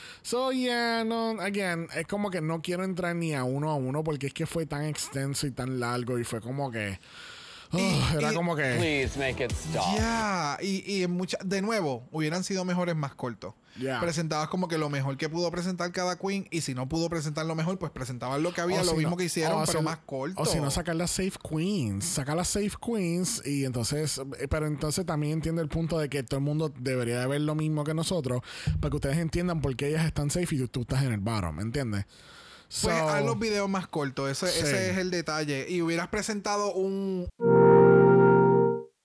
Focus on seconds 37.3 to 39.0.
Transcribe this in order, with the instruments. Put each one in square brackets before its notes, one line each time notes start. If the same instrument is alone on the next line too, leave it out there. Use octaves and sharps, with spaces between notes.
[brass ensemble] C3 F3 A#3 G4 A#4